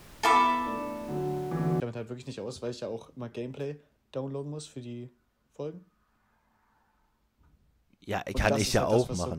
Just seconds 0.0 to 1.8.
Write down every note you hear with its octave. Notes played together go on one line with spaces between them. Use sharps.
B3 E4 A4 E5 B5 D6
A3 D4
D3 F#3
E3
D3
B2